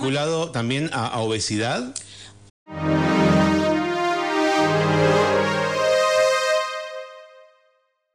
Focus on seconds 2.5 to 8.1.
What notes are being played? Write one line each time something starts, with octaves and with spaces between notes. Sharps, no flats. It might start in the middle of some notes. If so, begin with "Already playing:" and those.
F2 D#3 G3 D#4
F4
D#4 G4
G2 D#3 G3 G#4 C5
G#4 C5
A#4 C#5
C5 D#5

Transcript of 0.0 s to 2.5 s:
vinculado también a, a obesidad?